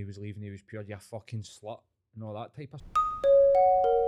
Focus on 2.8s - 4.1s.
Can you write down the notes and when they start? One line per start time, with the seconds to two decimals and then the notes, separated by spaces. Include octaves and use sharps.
2.96 D#6
3.24 C#5
3.55 F#5
3.84 A#4